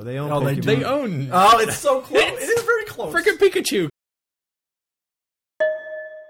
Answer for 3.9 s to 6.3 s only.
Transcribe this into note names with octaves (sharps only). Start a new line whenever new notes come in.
D#5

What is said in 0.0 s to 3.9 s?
They own Oh, they Pokemon. do. They own Oh, it's so close. it is very close. freaking Pikachu.